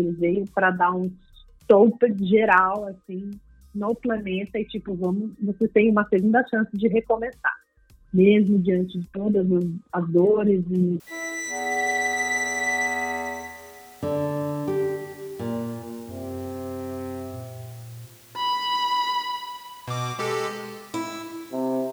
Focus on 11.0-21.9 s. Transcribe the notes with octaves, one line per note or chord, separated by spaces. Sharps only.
E4 B6
E2
D3
G4
A#2
F#2 C3
A#2
B5
B2 D6
G#3 G4 A4
E4
C3